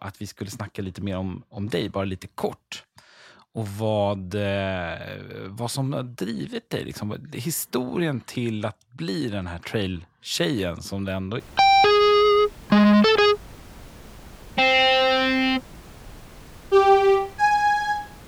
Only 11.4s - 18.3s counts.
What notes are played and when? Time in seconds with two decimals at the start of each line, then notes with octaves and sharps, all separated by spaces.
11.59 G5
11.84 G#4
12.72 G#3
13.04 A4
13.18 G#4
14.58 C4
16.71 G4
17.38 G#5